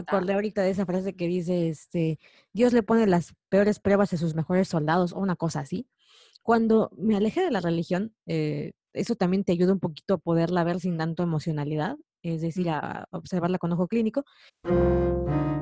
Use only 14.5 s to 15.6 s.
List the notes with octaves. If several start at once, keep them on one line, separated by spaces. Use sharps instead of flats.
C2 F3
D3 D#4